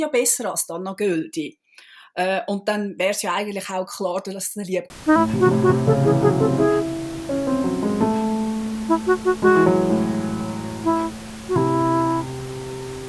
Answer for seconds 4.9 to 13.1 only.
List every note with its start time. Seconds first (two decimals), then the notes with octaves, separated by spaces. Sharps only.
5.07 D#4
5.16 A2 E4
5.33 C3
5.40 F#4
5.46 C3
5.51 A2
5.63 F#4
5.69 C3
5.86 C#3 A4
6.05 E3 G#4
6.23 F#3 G#4
6.40 C4 A4
6.58 E4 G#4
7.29 C#4
7.47 C4
7.64 F#3
7.83 G#3
8.01 A3
8.89 E4
9.07 F#4
9.25 F#4
9.42 G#3 F#4
9.55 E3
9.66 F#3
9.90 A2
10.85 E4
11.49 F#4
11.56 C3 E4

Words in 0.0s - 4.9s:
ja besser als Anna Göldi. Äh, und dann wäre es ja eigentlich auch klar, dass der liebe